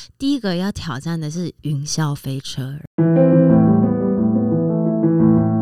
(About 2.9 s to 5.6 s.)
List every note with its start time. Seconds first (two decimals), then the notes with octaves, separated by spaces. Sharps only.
2.98 E3
3.16 C4
3.32 E3
3.49 A2
3.67 G3
3.83 B3
4.00 G3
4.17 A2
4.35 B3
4.51 E3
4.69 A3
4.85 E4
5.03 E3
5.20 A2
5.37 A2